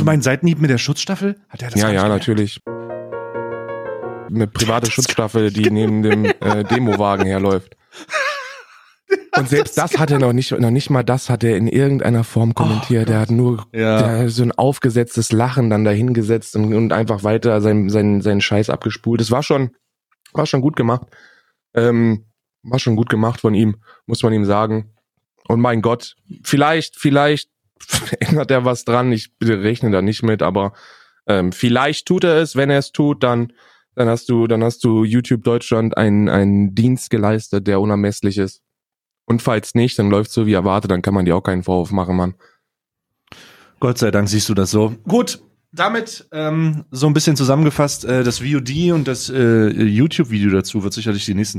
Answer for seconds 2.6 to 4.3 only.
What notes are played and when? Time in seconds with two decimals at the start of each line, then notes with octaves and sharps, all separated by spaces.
2.67 A#2 A#4 C#5
2.89 C5 D#5
3.12 A#4 C#5
3.34 A#2 A#4 C#5
3.51 A#4 C#5
3.68 A#4 C#5
3.85 A4 C5
4.02 A#2 F#4 A#4